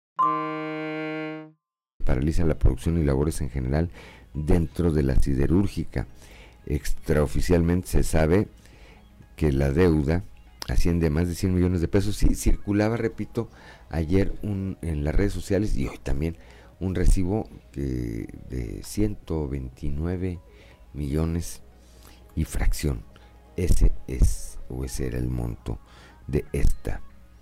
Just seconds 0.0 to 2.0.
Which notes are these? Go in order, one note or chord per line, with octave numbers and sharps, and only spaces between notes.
D#3 C6 D6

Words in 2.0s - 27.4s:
paraliza la producción y labores en general dentro de la siderúrgica. Extraoficialmente se sabe que la deuda asciende a más de 100 millones de pesos. Sí, circulaba, repito, ayer en las redes sociales y hoy también un recibo de 129 millones y fracción. Ese es o ese era el monto de esta